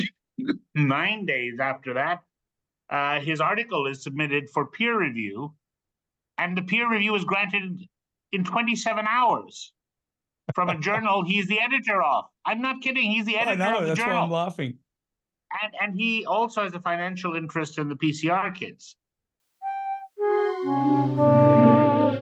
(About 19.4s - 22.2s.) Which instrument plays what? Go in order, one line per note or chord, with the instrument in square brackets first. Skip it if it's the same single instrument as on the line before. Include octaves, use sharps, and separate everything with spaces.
[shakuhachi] G5
[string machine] F#4 C6 [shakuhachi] G#4
[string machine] C3 D4 [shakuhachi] C#4
[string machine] A2 C3 A#3 [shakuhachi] D4
[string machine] C4 C#4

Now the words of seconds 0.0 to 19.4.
nine days after that, uh, his article is submitted for peer review, and the peer review is granted in 27 hours from a journal he's the editor of. I'm not kidding. He's the editor I know, of the that's journal. why I'm laughing. And, and he also has a financial interest in the PCR kits.